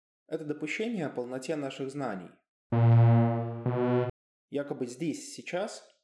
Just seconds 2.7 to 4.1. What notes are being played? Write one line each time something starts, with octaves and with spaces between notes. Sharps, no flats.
A#2
B2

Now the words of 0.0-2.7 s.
это допущение о полноте наших знаний.